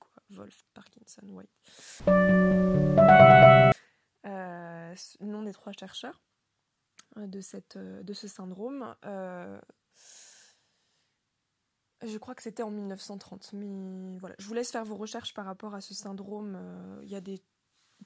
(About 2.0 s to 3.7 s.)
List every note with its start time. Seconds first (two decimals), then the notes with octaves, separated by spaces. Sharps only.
2.07 F#3 D5
2.29 F#3
2.51 F#3
2.74 D3
2.97 G3 E5
3.09 F#5
3.20 C3 E5
3.30 F#5
3.42 C3 E5